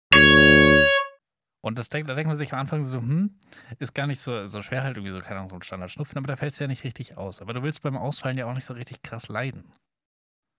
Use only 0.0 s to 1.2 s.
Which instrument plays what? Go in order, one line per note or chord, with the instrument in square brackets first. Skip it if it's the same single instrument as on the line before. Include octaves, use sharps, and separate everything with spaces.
[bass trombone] D2 [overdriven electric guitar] C#5